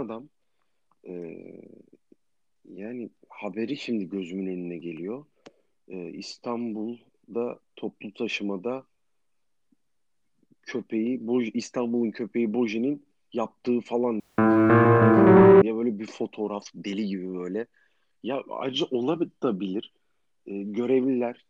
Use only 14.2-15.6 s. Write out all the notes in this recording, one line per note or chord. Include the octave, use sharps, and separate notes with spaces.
A2
A#2
A#2
A2
G3
F#3
G3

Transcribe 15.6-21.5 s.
diye böyle bir fotoğraf deli gibi böyle. Ya acı olabilir. E, görevliler